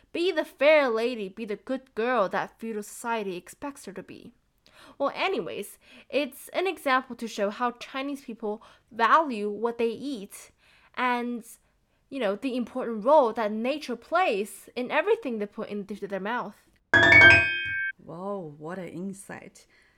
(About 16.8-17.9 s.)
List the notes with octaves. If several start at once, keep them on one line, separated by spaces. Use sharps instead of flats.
G#6
A6
C#7
G6
D#7